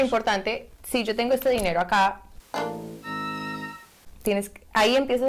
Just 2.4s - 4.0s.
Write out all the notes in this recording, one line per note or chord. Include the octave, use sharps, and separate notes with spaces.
A1 A#3 D4 G#4
G#1 A#5 E6